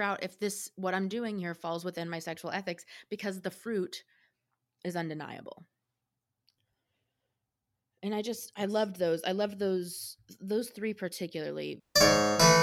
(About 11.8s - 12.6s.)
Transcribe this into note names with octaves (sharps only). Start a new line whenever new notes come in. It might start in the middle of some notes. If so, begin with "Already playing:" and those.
D5
G#2 C#5
E3 A3 B4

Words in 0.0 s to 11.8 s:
out if this what i'm doing here falls within my sexual ethics because the fruit is undeniable. And i just i loved those i loved those those three particularly